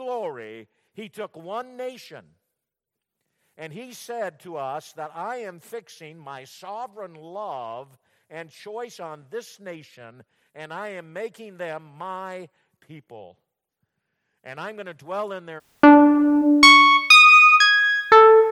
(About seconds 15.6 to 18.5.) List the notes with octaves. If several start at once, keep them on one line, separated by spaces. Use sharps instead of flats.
D4
C#6
D#6
G#6
A4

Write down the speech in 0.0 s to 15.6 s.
glory, he took one nation and he said to us that I am fixing my sovereign love and choice on this nation, and I am making them my people. And I'm going to dwell in their